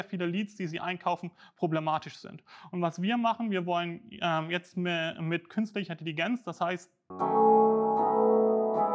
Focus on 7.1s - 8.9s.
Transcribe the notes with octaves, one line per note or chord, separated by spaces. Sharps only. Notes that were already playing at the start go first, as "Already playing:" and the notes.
Already playing: F#2
D#3 F#3 A3 C#4
A2 F#3 B3 D#4
E3 G#3 B3 E4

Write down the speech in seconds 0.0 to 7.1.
viele Leads, die sie einkaufen, problematisch sind. Und was wir machen, wir wollen ähm, jetzt mit, mit künstlicher Intelligenz, das heißt,